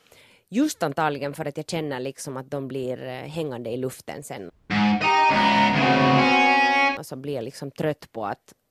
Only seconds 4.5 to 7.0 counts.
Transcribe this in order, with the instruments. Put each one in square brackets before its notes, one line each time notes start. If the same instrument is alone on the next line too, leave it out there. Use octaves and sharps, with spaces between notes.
[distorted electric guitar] G#2
[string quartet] G4 [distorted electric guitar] D#5 A#5
[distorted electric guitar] C#2 B3 [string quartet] A#5
[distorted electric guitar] D2 C#3 [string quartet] B3 C4 F#4
[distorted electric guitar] C#4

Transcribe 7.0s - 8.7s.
och så blir jag liksom trött på att,